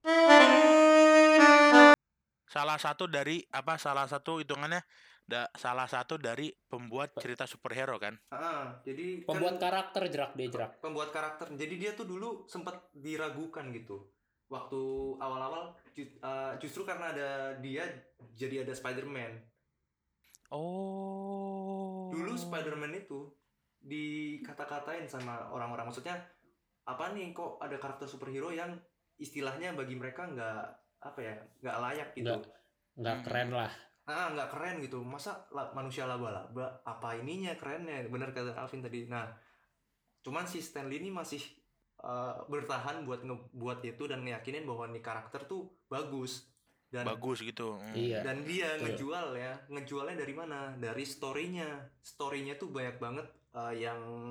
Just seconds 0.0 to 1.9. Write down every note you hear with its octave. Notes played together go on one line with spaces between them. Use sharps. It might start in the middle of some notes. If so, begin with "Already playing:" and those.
E4
D4
C4 D#4
D4
B3 D4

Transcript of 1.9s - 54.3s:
salah satu dari apa salah satu hitungannya da, salah satu dari pembuat cerita superhero kan? Ah, jadi pembuat kan, karakter jerak dia jerak. pembuat karakter. Jadi dia tuh dulu sempat diragukan gitu. Waktu awal-awal ju- uh, justru karena ada dia jadi ada Spider-Man. Oh. Dulu Spider-Man itu dikata-katain sama orang-orang maksudnya apa nih kok ada karakter superhero yang istilahnya bagi mereka nggak apa ya nggak layak gitu Nggak. Nggak Hmm. keren lah. Ah nggak keren gitu masa la- manusia laba-laba apa ininya kerennya bener kata Alvin tadi nah cuman si Stanley ini masih uh, bertahan buat ngebuat itu dan ngeyakinin bahwa nih karakter tuh bagus dan bagus gitu Hmm. Iya. dan dia Betul. ngejual ya ngejualnya dari mana dari storynya storynya tuh banyak banget uh, yang